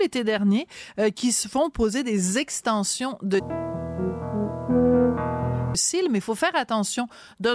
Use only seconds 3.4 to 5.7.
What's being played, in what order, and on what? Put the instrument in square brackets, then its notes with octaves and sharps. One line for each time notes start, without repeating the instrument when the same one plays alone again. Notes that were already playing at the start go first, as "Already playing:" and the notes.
Already playing: [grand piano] E2 B2 A#3
E4
E2
[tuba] F#3 [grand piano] A#3
[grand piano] B2
[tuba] G#3
[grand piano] E4
[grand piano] E2 [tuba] B3
[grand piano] A#3
B2
E1